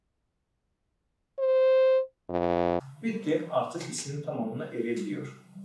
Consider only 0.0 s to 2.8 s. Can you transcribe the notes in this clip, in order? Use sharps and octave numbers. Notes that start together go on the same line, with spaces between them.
C5
F2